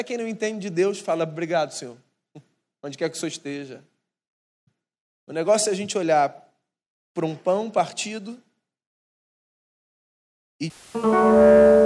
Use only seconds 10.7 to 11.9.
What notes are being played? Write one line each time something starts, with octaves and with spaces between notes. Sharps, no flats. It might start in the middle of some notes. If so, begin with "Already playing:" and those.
A#3
A3
F#4
G3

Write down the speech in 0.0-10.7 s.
quem não entende de Deus fala, obrigado, Senhor. Onde quer que o Senhor esteja. O negócio é a gente olhar para um pão partido e